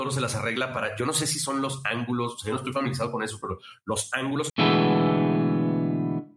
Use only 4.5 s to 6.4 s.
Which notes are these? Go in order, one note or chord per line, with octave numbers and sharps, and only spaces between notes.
B2 D3 E3 G#3 A3 B3